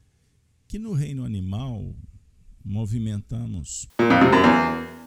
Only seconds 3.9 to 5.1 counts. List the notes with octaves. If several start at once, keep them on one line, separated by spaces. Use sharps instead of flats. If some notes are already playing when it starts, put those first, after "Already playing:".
A#2
F2
C3
F#2
E2